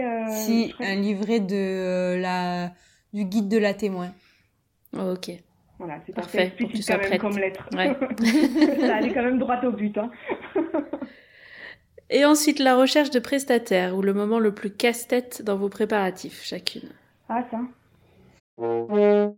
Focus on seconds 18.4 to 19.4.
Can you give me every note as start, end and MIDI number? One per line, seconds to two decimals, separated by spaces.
18.59 18.80 46
18.90 19.23 56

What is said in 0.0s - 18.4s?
euh, si, un livret de euh, la du guide de la témoin. Oh, ok. Voilà, c'est Parfait, Explicite quand même prête. comme lettre. Ouais. ça allait quand même droit au but. Hein. Et ensuite, la recherche de prestataires ou le moment le plus casse-tête dans vos préparatifs, chacune. Ah, ça.